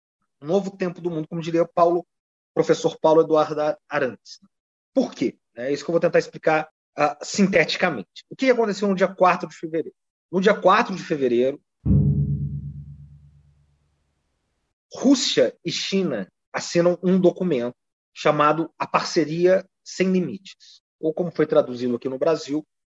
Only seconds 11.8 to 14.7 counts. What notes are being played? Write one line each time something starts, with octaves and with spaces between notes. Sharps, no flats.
D2 G2 C#3